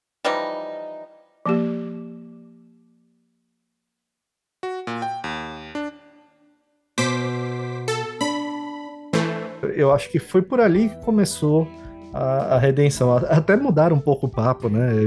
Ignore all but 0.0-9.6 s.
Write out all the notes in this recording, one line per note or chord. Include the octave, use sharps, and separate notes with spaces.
E3 F3 G3 D#4
F3 A#3 G4
F#4
A#2
G5
D#2
D4
B2 C5 D6 B6
A4
D4 B5
E3 A3 C5